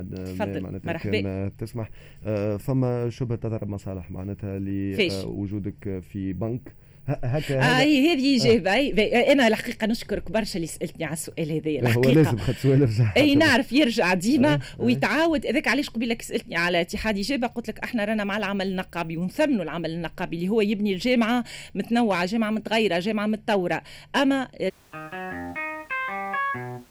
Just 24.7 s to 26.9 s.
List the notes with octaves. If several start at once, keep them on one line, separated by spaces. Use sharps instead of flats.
D#3
F#3
F2
D#4
C5
G3
C#5
B2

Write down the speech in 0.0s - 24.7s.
ما معناتها كان تسمح. فما شبهة تضارب مصالح معناتها لوجودك في بنك. هكا آه هذه اجابه أنا الحقيقة نشكرك برشا اللي سألتني على السؤال هذا. هو لازم خد سؤال يرجع أي نعرف يرجع ديما ويتعاود. هذاك علاش قبيلك سألتني على اتحاد اجابه قلت لك إحنا رانا مع العمل النقابي ونثمنوا العمل النقابي اللي هو يبني الجامعة متنوعة جامعة متغيرة جامعة متطورة. أما